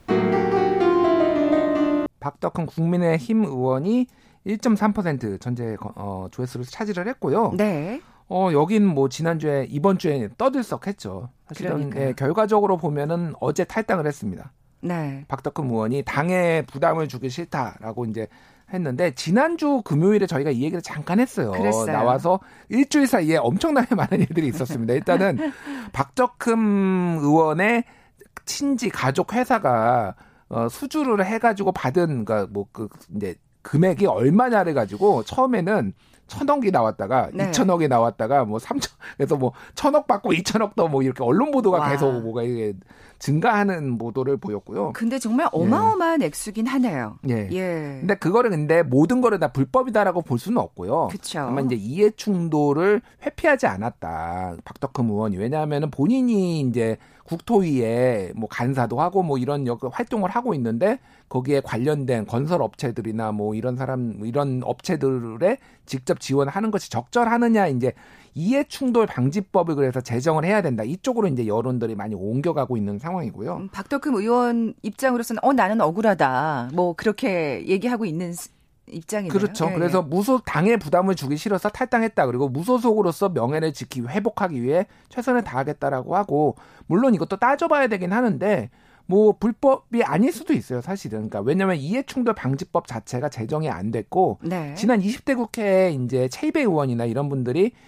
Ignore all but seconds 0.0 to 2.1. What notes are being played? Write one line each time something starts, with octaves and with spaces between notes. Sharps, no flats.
A2 F#3 A#3 F#4
G4
G4
F#4
F4
E4
D#4
D4
D#4
D4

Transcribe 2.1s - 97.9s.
박덕흠 국민의힘 의원이 1.3% 전체 어, 조회수를 차지를 했고요. 네. 어, 여긴 뭐 지난주에 이번 주에 떠들썩했죠. 사실은 예, 결과적으로 보면은 어제 탈당을 했습니다. 네. 박덕흠 의원이 당에 부담을 주기 싫다라고 이제 했는데 지난주 금요일에 저희가 이 얘기를 잠깐 했어요. 그랬어요. 나와서 일주일 사이에 엄청나게 많은 일들이 있었습니다. 일단은 박덕흠 의원의 친지 가족 회사가 어 수주를 해가지고 받은 그러니까 뭐 그 이제 금액이 얼마냐를 가지고 처음에는 천억이 나왔다가 네. 이천억이 나왔다가 뭐 삼천 그래서 뭐 천억 받고 이천억 더뭐 이렇게 언론 보도가 와. 계속 뭐가 이게 증가하는 보도를 보였고요. 근데 정말 예. 어마어마한 예. 액수긴 하네요. 예. 예. 근데 그거를 근데 모든 거를 다 불법이다라고 볼 수는 없고요. 그렇죠. 다만 이제 이해 충돌을 회피하지 않았다. 박덕흠 의원이 왜냐하면은 본인이 이제 국토위에 뭐 간사도 하고 뭐 이런 활동을 하고 있는데 거기에 관련된 건설 업체들이나 뭐 이런 사람 이런 업체들에 직접 지원하는 것이 적절하느냐 이제 이해 충돌 방지법을 그래서 제정을 해야 된다. 이쪽으로 이제 여론들이 많이 옮겨가고 있는 상황이고요. 음, 박덕흠 의원 입장으로서는 어 나는 억울하다. 뭐 그렇게 얘기하고 있는 입장이네요. 그렇죠. 네, 그래서 무소 당의 부담을 주기 싫어서 탈당했다. 그리고 무소속으로서 명예를 지키 회복하기 위해 최선을 다하겠다라고 하고 물론 이것도 따져봐야 되긴 하는데 뭐 불법이 아닐 수도 있어요, 사실은. 그러니까 왜냐하면 이해충돌 방지법 자체가 제정이 안 됐고 네. 지난 20대 국회에 이제 최이배 의원이나 이런 분들이